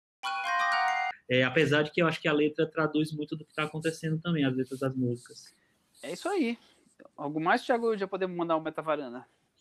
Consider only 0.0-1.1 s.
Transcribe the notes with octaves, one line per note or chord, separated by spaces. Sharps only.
G5 B5 C#6 F6 F#6 D#7
F5 C6 G6 A#6
G5 D6 D#6 G6 A#6
F#5 A#5 F6 F#6
C7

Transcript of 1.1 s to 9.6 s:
é, apesar de que eu acho que a letra traduz muito do que está acontecendo também, as letras das músicas. É isso aí. Algo mais, Thiago, já podemos mandar o um Metavaranda?